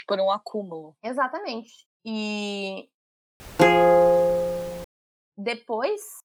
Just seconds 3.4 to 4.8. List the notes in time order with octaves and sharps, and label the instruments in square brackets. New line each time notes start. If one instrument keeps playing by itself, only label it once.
[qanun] F3 G#4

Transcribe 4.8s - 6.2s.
depois